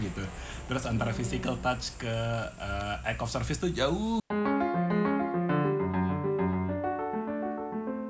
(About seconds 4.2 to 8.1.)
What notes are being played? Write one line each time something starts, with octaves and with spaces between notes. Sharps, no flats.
G#3
C#4
F4
F3
G#3
C#4
F4
F3
D3
G3
F#2
F#2
D3
G3
F#2
F#2
D4
F#4
A4
A3
D4
F#4
A4
A3
C4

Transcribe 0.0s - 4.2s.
gitu. Terus antara physical touch ke eh, act of service tuh jauh